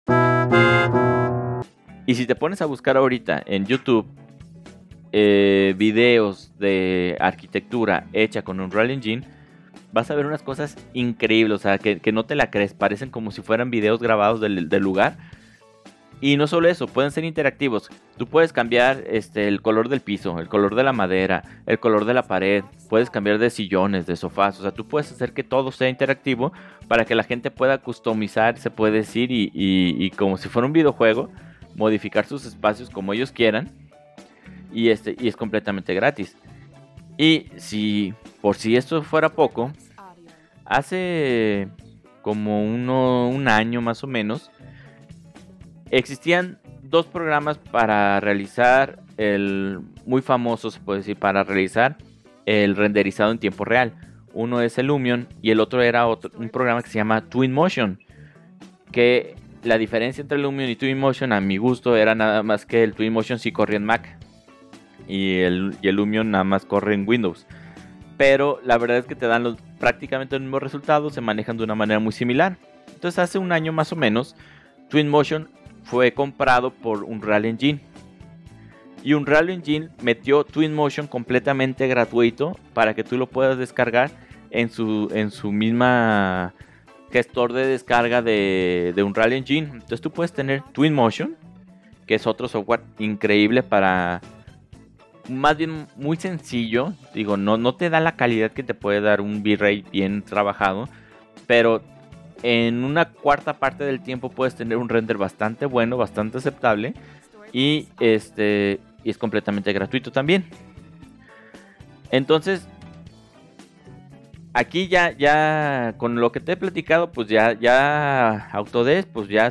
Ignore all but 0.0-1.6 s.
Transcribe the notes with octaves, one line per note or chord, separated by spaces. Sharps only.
B2 E4
A#2 G#4 C5 F5
B2 E4